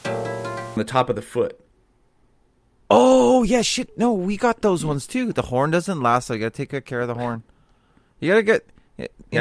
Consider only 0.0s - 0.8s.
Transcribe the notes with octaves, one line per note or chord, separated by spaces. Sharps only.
A#2 F#3 A3 G4
E4
F4
G4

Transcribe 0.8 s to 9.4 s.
the top of the foot. Oh yeah, shit. No, we got those ones too. The horn doesn't last, so you gotta take good care of the horn. You gotta get, you Yeah.